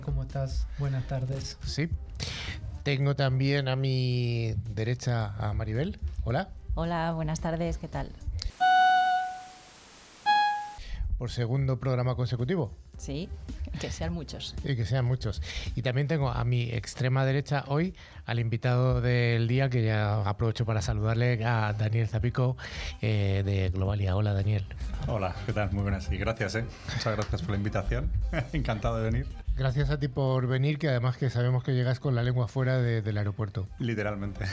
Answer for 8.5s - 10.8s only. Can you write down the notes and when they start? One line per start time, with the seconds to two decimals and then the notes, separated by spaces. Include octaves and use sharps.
8.61 F#5
10.26 G#5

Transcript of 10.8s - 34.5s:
Por segundo programa consecutivo. Sí, que sean muchos. Y que sean muchos. Y también tengo a mi extrema derecha hoy al invitado del día, que ya aprovecho para saludarle a Daniel Zapico eh, de Globalia. Hola, Daniel. Hola, ¿qué tal? Muy buenas y gracias, ¿eh? Muchas gracias por la invitación. Encantado de venir. Gracias a ti por venir, que además que sabemos que llegas con la lengua fuera del aeropuerto. Literalmente.